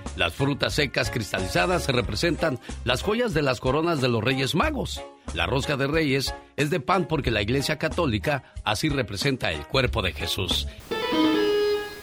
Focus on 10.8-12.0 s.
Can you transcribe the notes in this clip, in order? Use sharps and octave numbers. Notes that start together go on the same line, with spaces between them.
A4
B4
D#4
A4
G#4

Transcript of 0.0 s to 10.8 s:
Las frutas secas cristalizadas representan las joyas de las coronas de los Reyes Magos. La rosca de Reyes es de pan porque la Iglesia Católica así representa el cuerpo de Jesús.